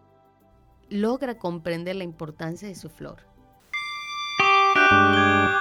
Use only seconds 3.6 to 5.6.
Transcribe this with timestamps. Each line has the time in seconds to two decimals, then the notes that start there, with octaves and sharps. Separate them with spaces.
3.74 D6 C7
4.40 G4 C#6 D#6
4.75 D4 F#4 G4 E5 D6 F#6 G6
4.91 G2 G#3 D4 F#6
5.13 G#6 G7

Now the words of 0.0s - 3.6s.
logra comprender la importancia de su flor.